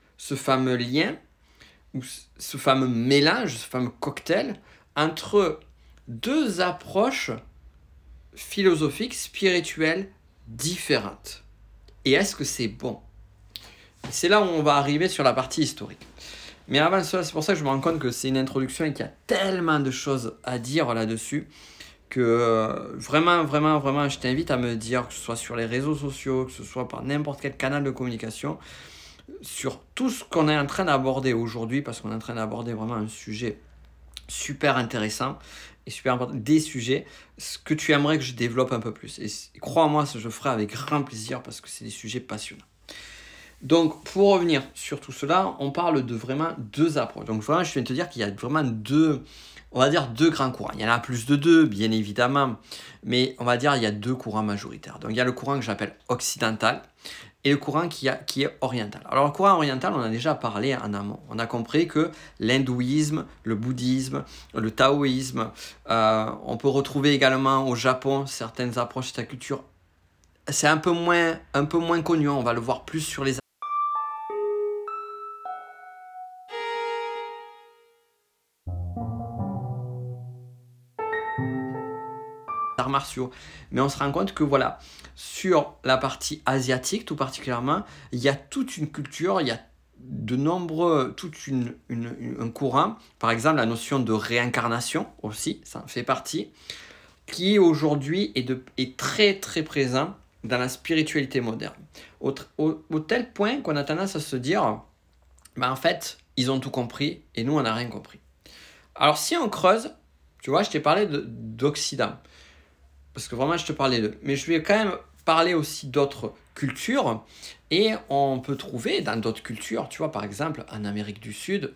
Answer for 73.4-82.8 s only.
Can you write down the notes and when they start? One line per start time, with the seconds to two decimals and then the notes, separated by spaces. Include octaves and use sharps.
73.62 D6
73.95 A5
74.30 G#4
74.88 E6
75.45 F#5
76.50 G#4 A#4
78.67 F2
78.96 A2 A#3
79.19 A#2
79.38 G#2 C#3 G3
79.53 B2
80.99 A4
81.13 A#6
81.38 C3
81.74 A4
82.48 D6